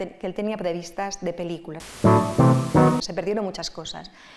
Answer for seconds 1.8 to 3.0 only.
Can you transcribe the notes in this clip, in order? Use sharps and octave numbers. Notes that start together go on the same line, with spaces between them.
A2 F#3 A3 D4
C3 E3 A3 C4
D#3 F#3 B3 D#4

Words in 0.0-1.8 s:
él tenía previstas de película.